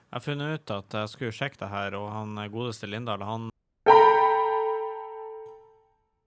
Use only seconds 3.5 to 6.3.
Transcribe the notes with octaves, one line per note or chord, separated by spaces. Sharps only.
A4 G5 A#5 B5